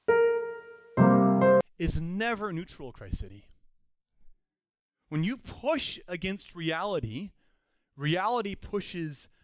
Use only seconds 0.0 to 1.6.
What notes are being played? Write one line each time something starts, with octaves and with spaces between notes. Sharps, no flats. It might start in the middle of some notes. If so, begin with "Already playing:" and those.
A#4
C3 G3 A#3 C5
C5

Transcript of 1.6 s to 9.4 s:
is never neutral, Christ City. When you push against reality, reality pushes